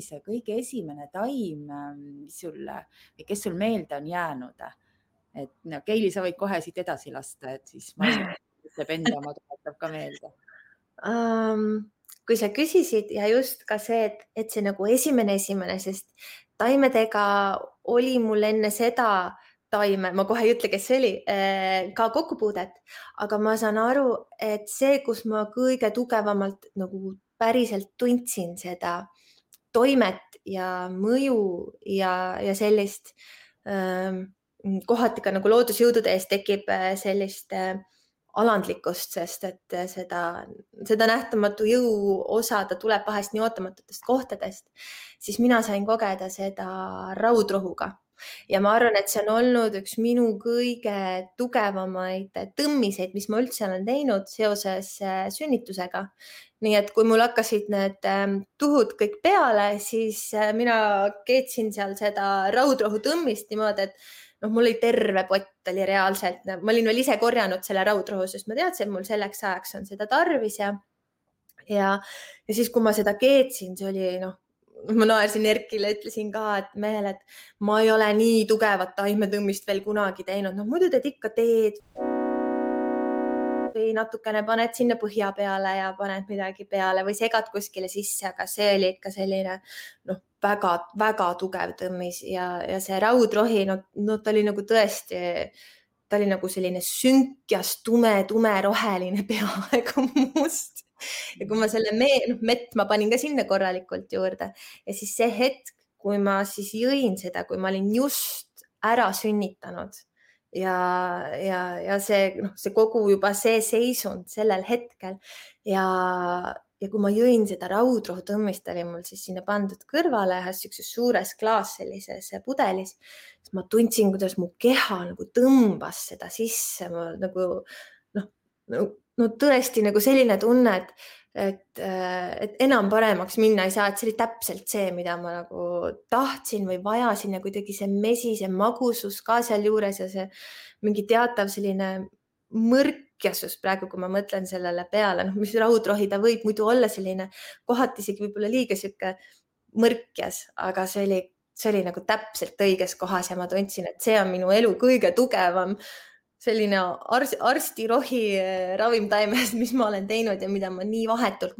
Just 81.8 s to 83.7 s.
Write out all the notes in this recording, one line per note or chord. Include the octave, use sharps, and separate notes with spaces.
B3 C#4 D#4 F#4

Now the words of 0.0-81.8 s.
see kõige esimene taim, mis või kes sul meelde on jäänud et no Keili, sa võid kohe siit edasi lasta, et siis ma ütleb enda oma tuletab ka meelde um,. kui sa küsisid ja just ka see, et, et see nagu esimene, esimene, sest taimedega oli mul enne seda taime, ma kohe ei ütle, kes see oli, eh, ka kokkupuudet, aga ma saan aru, et see, kus ma kõige tugevamalt nagu päriselt tundsin seda toimet ja mõju ja, ja sellist ähm, kohati ka nagu loodusjõudude ees tekib äh, sellist äh, alandlikkust, sest et äh, seda, seda nähtamatu jõu osa, ta tuleb vahest nii ootamatutest kohtadest, siis mina sain kogeda seda raudrohuga ja ma arvan, et see on olnud üks minu kõige tugevamaid tõmmiseid, mis ma üldse olen teinud seoses sünnitusega. nii et kui mul hakkasid need ähm, tuhud kõik peale, siis mina keetsin seal seda raudrohu tõmmist niimoodi, et noh, mul oli terve pott oli reaalselt, ma olin veel ise korjanud selle raudrohu, sest ma teadsin, et mul selleks ajaks on seda tarvis ja, ja, ja siis, kui ma seda keetsin, see oli noh, ma naersin Erkile, ütlesin ka, et mehele, et ma ei ole nii tugevat taimetõmmist veel kunagi teinud, noh muidu teed ikka teed